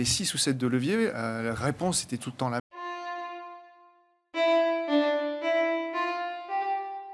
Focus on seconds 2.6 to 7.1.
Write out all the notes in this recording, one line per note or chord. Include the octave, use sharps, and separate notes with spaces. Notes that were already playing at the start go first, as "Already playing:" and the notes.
F4
E4
D4
E4
F4
G4